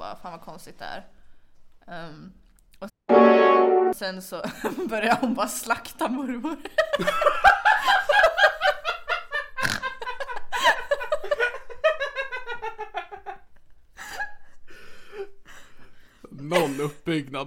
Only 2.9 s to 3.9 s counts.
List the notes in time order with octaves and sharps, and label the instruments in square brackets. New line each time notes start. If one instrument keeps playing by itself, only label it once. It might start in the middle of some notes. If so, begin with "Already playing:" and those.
[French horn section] G#3 C#4 [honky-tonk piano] A#3 G4 A4 [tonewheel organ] F#4 [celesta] D5 G#5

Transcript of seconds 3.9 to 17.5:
sen så börjar hon bara slakta mormor. Noll uppbyggnad